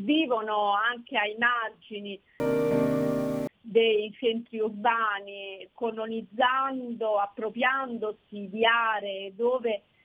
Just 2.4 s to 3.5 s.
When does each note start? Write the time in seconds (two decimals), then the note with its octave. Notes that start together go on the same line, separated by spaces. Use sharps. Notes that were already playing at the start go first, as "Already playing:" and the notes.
Already playing: C3 D#3 A#3 D4 A#4 D5
2.71 C3 D#3 A#3 D4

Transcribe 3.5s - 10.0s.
dei centri urbani, colonizzando, appropriandosi di aree dove